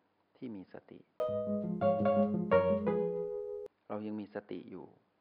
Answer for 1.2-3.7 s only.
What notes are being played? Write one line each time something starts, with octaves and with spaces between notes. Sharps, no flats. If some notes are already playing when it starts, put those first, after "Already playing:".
Already playing: B4 D#5
G#2
G#3
F3
G#2 C#5 F5
G#2
C#5 F5
G#3
F3
F#2 A#4 C#5
G#3
F3 G#4 B4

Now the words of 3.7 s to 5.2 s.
เรายังมีสติอยู่